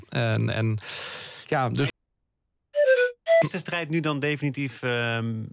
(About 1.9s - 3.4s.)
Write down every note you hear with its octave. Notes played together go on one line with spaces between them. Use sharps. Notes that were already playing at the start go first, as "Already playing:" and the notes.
D5
C5
B4
E5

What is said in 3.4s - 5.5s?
Is de strijd nu dan definitief uh,